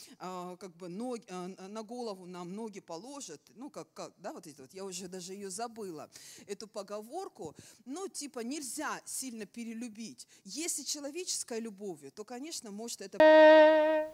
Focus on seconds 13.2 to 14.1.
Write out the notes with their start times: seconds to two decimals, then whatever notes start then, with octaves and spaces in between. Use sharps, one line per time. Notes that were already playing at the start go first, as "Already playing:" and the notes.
Already playing: D#4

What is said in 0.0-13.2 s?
а, как бы ноги, на голову нам ноги положат. Ну, как, как да, вот это вот, я уже даже ее забыла, эту поговорку. Ну, типа, нельзя сильно перелюбить. Если человеческая любовью, то, конечно, может это